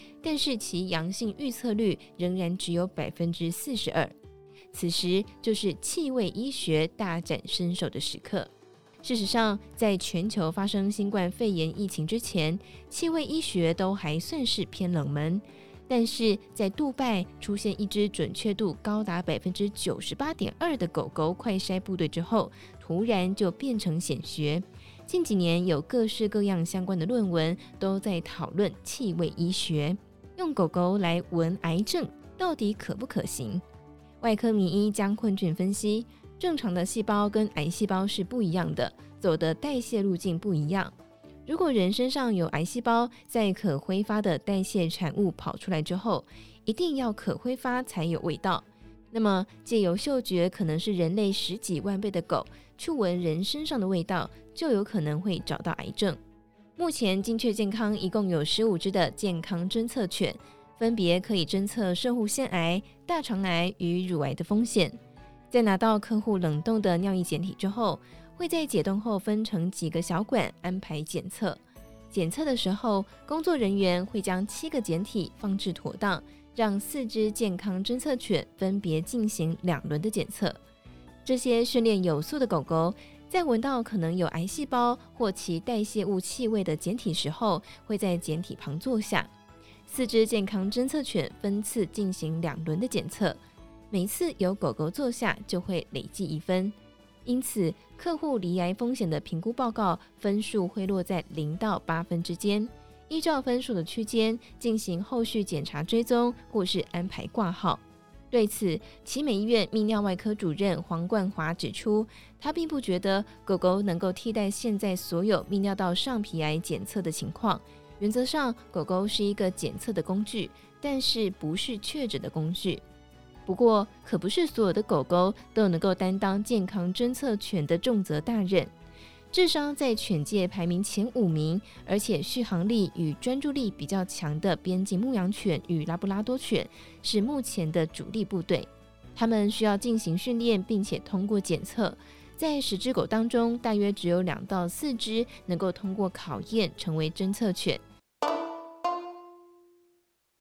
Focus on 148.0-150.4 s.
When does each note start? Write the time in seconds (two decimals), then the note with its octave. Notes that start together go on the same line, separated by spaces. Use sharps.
148.22 D4
148.28 E4
148.84 F4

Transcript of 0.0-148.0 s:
但是其阳性预测率仍然只有百分之四十二。此时就是气味医学大展身手的时刻。事实上，在全球发生新冠肺炎疫情之前，气味医学都还算是偏冷门。但是在杜拜出现一只准确度高达百分之九十八点二的狗狗快筛部队之后，突然就变成显学。近几年有各式各样相关的论文都在讨论气味医学，用狗狗来闻癌症到底可不可行？外科名医江困俊分析。正常的细胞跟癌细胞是不一样的，走的代谢路径不一样。如果人身上有癌细胞，在可挥发的代谢产物跑出来之后，一定要可挥发才有味道。那么，借由嗅觉可能是人类十几万倍的狗去闻人身上的味道，就有可能会找到癌症。目前，精确健康一共有十五只的健康侦测犬，分别可以侦测摄护腺癌、大肠癌与乳癌的风险。在拿到客户冷冻的尿液检体之后，会在解冻后分成几个小管安排检测。检测的时候，工作人员会将七个检体放置妥当，让四只健康侦测犬分别进行两轮的检测。这些训练有素的狗狗，在闻到可能有癌细胞或其代谢物气味的检体时候，会在检体旁坐下。四只健康侦测犬分次进行两轮的检测。每次有狗狗坐下，就会累计一分，因此客户罹癌风险的评估报告分数会落在零到八分之间，依照分数的区间进行后续检查追踪或是安排挂号。对此，奇美医院泌尿外科主任黄冠华指出，他并不觉得狗狗能够替代现在所有泌尿道上皮癌检测的情况。原则上，狗狗是一个检测的工具，但是不是确诊的工具。不过，可不是所有的狗狗都能够担当健康侦测犬的重责大任。智商在犬界排名前五名，而且续航力与专注力比较强的边境牧羊犬与拉布拉多犬是目前的主力部队。它们需要进行训练，并且通过检测。在十只狗当中，大约只有两到四只能够通过考验成为侦测犬，